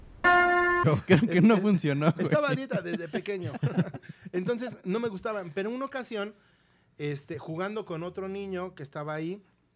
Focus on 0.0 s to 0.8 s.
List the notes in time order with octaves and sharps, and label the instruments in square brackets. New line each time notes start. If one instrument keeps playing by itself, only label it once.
[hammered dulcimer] F4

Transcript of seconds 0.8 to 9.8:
Creo que no funcionó, güey. Estaba a dieta desde pequeño. Entonces, no me gustaban. Pero en una ocasión, este, jugando con otro niño que estaba ahí,